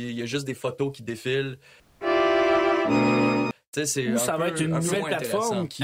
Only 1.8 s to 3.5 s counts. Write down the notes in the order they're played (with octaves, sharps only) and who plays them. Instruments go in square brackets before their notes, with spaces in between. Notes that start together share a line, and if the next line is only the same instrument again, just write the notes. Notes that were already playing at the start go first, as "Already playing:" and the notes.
[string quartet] E4 F4 G4 D5 E5
D2 B2 D4 A#4 D#6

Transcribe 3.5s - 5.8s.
Tu sais, c'est Ou ça un va peu- être une un nouvelle plateforme qui.